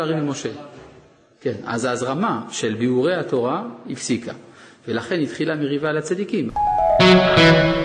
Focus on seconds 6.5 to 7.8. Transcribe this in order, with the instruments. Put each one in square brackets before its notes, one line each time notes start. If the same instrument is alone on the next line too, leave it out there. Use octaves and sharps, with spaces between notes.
[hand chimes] G#5
F#5
E5
D#5
[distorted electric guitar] F#3 [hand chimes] C#5
[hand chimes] C#5
D#5
[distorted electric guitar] E3
[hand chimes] C#5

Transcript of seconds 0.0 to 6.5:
לריב עם משה. כן, אז ההזרמה של ביאורי התורה הפסיקה, ולכן התחילה מריבה על הצדיקים,